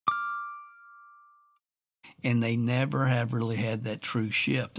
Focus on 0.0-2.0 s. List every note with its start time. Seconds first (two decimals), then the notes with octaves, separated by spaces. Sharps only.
0.08 D6 F6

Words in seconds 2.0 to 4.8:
and they never have really had that true shift.